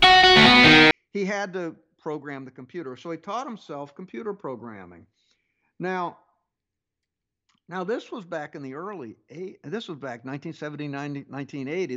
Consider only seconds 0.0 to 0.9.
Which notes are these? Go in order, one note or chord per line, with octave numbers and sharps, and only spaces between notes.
F#4
F#4
A3
B3
D#3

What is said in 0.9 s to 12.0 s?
he had to program the computer. So he taught himself computer programming. Now, now this was back in the early. This was back 1979, 1980.